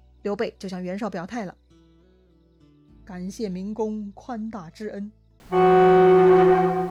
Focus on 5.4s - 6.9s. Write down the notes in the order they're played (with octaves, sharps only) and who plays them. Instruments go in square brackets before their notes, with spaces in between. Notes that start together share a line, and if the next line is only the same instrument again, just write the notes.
[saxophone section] F3 F#4